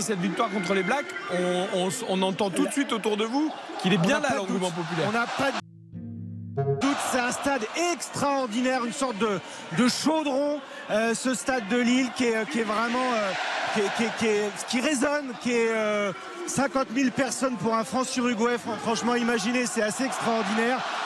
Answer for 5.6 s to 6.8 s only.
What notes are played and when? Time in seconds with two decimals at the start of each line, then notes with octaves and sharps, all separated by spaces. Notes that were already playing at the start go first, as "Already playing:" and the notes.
Already playing: A2 E3
5.92 G#2 F3 A#3
6.57 C#3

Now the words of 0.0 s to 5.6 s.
cette victoire contre les Blacks. On, on- on entend tout de suite autour de vous qu'il est bien là, l'engouement populaire. On n'a pas de